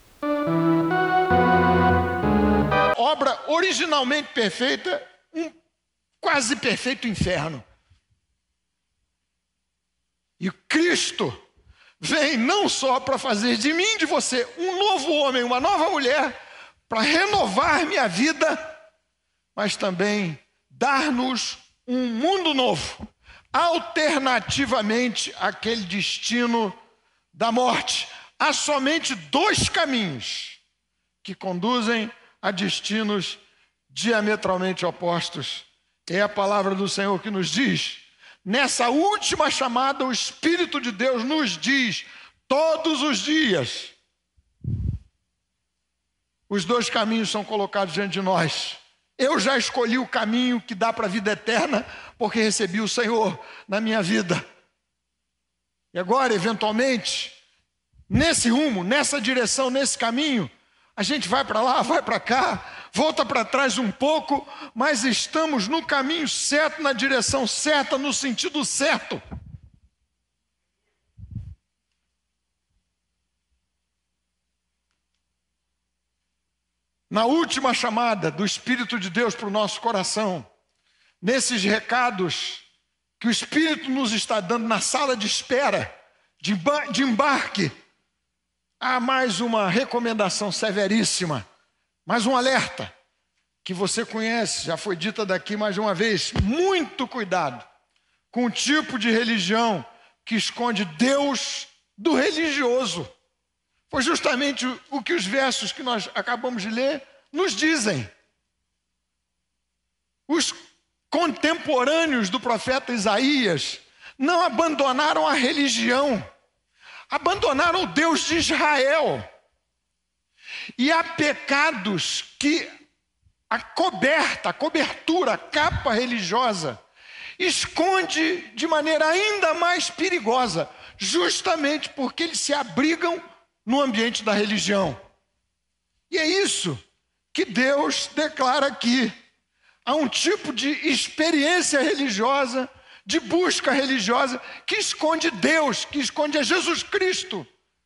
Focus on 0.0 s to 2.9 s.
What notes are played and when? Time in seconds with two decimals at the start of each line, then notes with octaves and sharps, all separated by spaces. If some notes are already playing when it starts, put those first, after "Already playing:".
0.23 D4
0.47 E3
0.91 F#4
1.30 F2 B3 F#4
2.23 D2 G#3
2.71 B4 D5 D#5 G5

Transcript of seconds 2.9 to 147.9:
obra originalmente perfeita um quase perfeito inferno. E Cristo vem não só para fazer de mim, de você, um novo homem, uma nova mulher, para renovar minha vida, mas também dar-nos um mundo novo, alternativamente àquele destino da morte, há somente dois caminhos que conduzem a destinos diametralmente opostos. É a palavra do Senhor que nos diz. Nessa última chamada, o Espírito de Deus nos diz todos os dias. Os dois caminhos são colocados diante de nós. Eu já escolhi o caminho que dá para a vida eterna, porque recebi o Senhor na minha vida. E agora, eventualmente, nesse rumo, nessa direção, nesse caminho. A gente vai para lá, vai para cá, volta para trás um pouco, mas estamos no caminho certo, na direção certa, no sentido certo. Na última chamada do Espírito de Deus para o nosso coração, nesses recados que o Espírito nos está dando na sala de espera, de embarque, Há mais uma recomendação severíssima, mais um alerta que você conhece, já foi dita daqui mais uma vez. Muito cuidado com o tipo de religião que esconde Deus do religioso. Foi justamente o que os versos que nós acabamos de ler nos dizem. Os contemporâneos do profeta Isaías não abandonaram a religião abandonaram o Deus de Israel. E há pecados que a coberta, a cobertura, a capa religiosa, esconde de maneira ainda mais perigosa, justamente porque eles se abrigam no ambiente da religião. E é isso que Deus declara aqui. Há um tipo de experiência religiosa de busca religiosa que esconde Deus, que esconde a Jesus Cristo